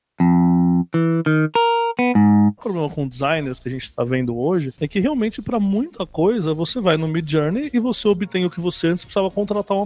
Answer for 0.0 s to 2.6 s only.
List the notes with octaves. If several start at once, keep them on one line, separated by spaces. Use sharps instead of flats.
F2
E3
D#3
A#4
B3
G#2